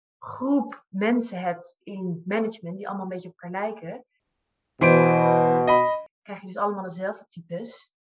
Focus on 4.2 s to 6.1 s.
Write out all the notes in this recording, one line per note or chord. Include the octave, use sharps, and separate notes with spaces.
B2 E3 C5 D7
D#5 B5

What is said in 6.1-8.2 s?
krijg je dus allemaal dezelfde types